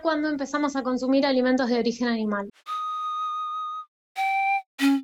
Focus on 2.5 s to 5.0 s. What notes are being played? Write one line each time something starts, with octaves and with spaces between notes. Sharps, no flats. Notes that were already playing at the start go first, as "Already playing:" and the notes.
D#6
G5
C#4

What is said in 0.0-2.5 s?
cuando empezamos a consumir alimentos de origen animal.